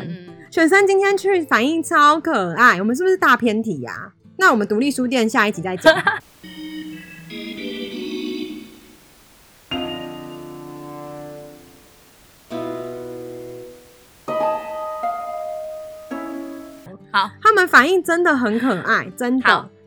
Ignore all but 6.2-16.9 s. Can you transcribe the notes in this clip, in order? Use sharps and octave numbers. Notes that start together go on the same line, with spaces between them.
F#3 D#4
E3
G#3 A#3 E4 G#4 D#5
G3 A3 A#3 D4 G4 B4
A3 B3 D4 D#4 F#4
D3 F3 C4 D#5 F7
B2 B3 E4 F4
D#5 B5
G#5 A5 D#6
F5
C#4 E4 C#5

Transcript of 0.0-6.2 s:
嗯、学生今天去反应超可爱，我们是不是大偏题呀、啊？那我们独立书店下一集再讲。